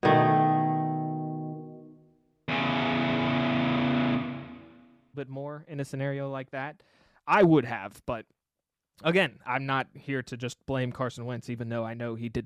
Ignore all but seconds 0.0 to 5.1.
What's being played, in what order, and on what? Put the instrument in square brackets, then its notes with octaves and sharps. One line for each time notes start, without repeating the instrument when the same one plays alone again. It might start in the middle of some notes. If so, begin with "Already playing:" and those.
[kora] B2 D#3 A3
[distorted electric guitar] E2 C#3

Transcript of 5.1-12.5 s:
bit more in a scenario like that? I would have, but again, I'm not here to just blame Carson Wentz, even though I know he did